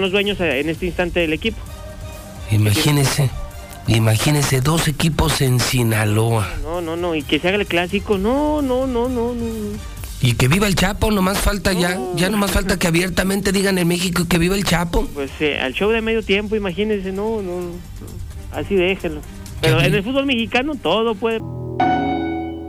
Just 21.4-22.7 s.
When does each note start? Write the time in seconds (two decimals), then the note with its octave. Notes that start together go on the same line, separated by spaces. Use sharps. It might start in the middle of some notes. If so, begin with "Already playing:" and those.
Already playing: E2 B2
21.80 E2 E3 C#4 E4 F#5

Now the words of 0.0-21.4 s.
los dueños eh, en este instante del equipo. Imagínese, imagínese dos equipos en Sinaloa. No, no, no, y que se haga el clásico, no, no, no, no, no. Y que viva el Chapo, nomás falta ya, ya nomás falta que abiertamente digan en México que viva el Chapo. Pues eh, al show de medio tiempo, imagínense, no, no, no, así déjenlo. Pero en el fútbol mexicano todo puede